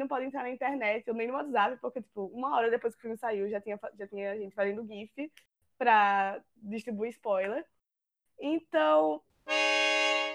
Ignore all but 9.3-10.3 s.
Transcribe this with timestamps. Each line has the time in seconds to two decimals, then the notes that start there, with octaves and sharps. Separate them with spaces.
9.49 D#4 G#4 C#5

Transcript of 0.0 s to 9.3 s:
não pode entrar na internet, ou nem no WhatsApp, porque, tipo, uma hora depois que o filme saiu, já tinha, já tinha gente fazendo GIF pra distribuir spoiler. Então,